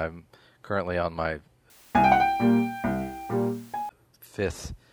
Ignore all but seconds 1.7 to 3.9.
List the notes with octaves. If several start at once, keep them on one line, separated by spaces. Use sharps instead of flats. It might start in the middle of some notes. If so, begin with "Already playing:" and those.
C2 G#5
G5
F#5
G5
A#2 G3 A#3
C2
A#2 G3 A#3
G#5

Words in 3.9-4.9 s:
fifth